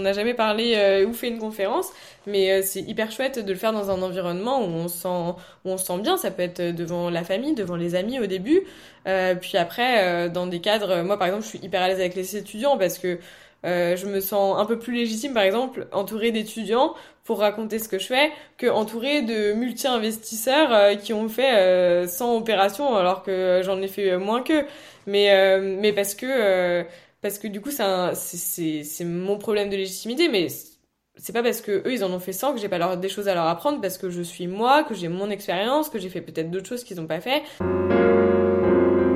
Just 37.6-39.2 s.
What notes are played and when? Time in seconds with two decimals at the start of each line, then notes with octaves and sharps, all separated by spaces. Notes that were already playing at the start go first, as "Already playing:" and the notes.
Already playing: F#2 F3 G#3 C4
37.90 F#2 F3 G#3 A#3 C#4
38.63 F#2 F3 G#3 C4
38.99 C4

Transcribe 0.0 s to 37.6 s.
n'a jamais parlé ou fait une conférence, mais c'est hyper chouette de le faire dans un environnement où on sent où on se sent bien. Ça peut être devant la famille, devant les amis au début, puis après dans des cadres. Moi par exemple, je suis hyper à l'aise avec les étudiants parce que euh, je me sens un peu plus légitime, par exemple, entourée d'étudiants pour raconter ce que je fais, que entourée de multi-investisseurs euh, qui ont fait euh, 100 opérations alors que j'en ai fait moins qu'eux. Mais, euh, mais parce que, parce que du coup, c'est c'est mon problème de légitimité, mais c'est pas parce que eux ils en ont fait 100 que j'ai pas leur, des choses à leur apprendre, parce que je suis moi, que j'ai mon expérience, que j'ai fait peut-être d'autres choses qu'ils n'ont pas fait.